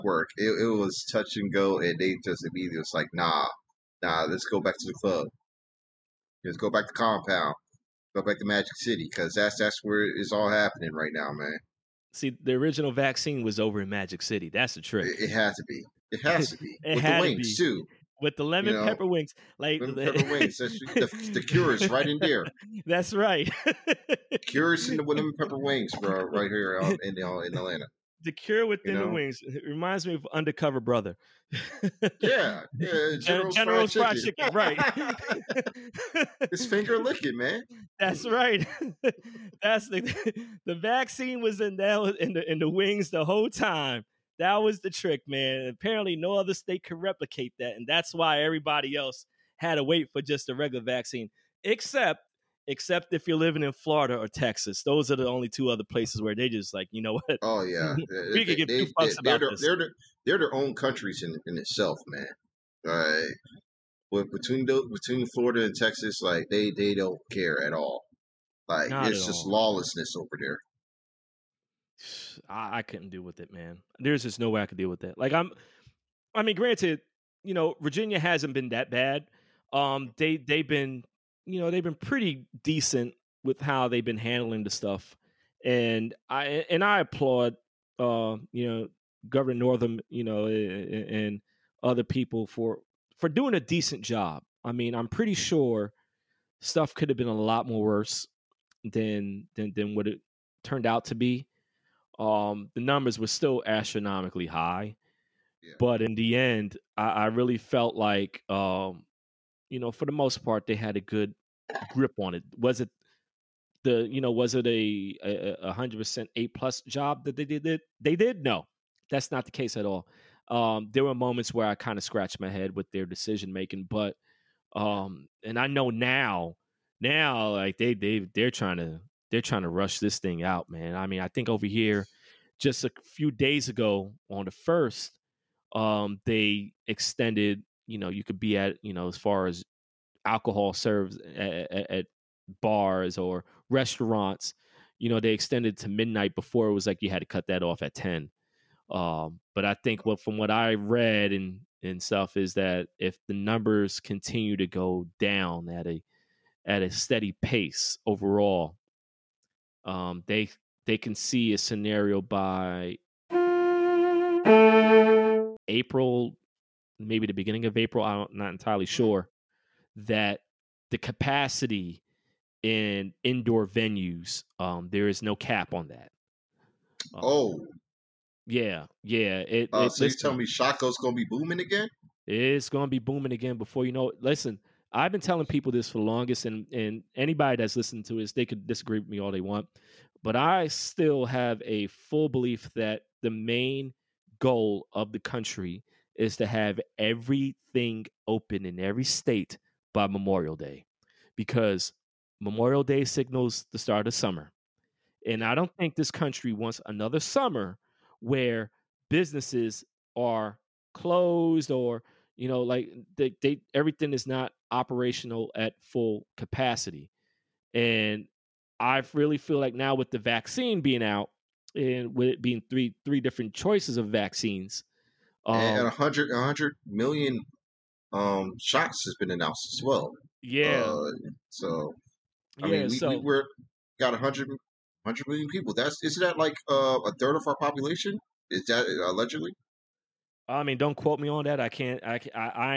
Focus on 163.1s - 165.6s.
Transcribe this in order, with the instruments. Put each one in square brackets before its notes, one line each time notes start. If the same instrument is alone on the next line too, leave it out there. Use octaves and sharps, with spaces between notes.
[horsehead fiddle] F4
A3 A4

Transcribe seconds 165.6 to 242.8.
April, maybe the beginning of April. I'm not entirely sure that the capacity in indoor venues, um, there is no cap on that. Um, Oh, yeah, yeah. It, uh, it- so you tell me Shaco's gonna be booming again? it's going to be booming again before you know it. Listen, I've been telling people this for the longest, and, and anybody that's listened to this, they could disagree with me all they want. But I still have a full belief that the main goal of the country is to have everything open in every state by Memorial Day because Memorial Day signals the start of summer. And I don't think this country wants another summer where businesses are closed or you know like they, they everything is not operational at full capacity and i really feel like now with the vaccine being out and with it being three three different choices of vaccines and a um, hundred a hundred million um shots has been announced as well. yeah Uh, so I yeah mean, we, so we we're got a hundred hundred million people. That's isn't that like uh, a third of our population? Is that allegedly? I mean, don't quote me on that. I can't. I I, I